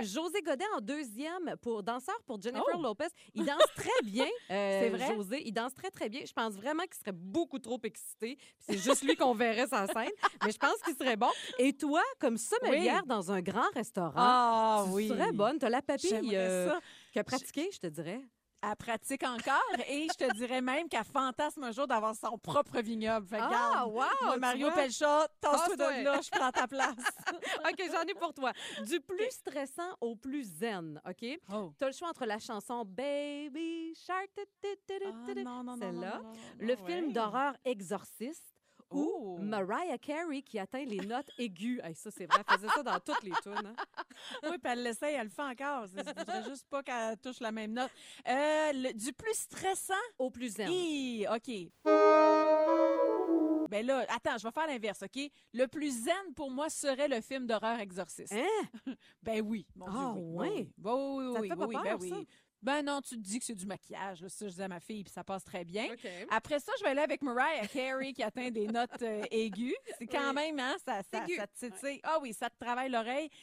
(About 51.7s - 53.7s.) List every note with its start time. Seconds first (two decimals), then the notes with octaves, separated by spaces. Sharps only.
51.86 D#4 G#4
51.99 G#4
52.12 E5
52.26 E5
52.36 E5
52.46 D#5
52.57 D#5
52.67 E4 C#5
52.77 D#5
52.87 C#5
52.97 B4
53.07 A4
53.17 F#4
53.27 E4
53.37 D#4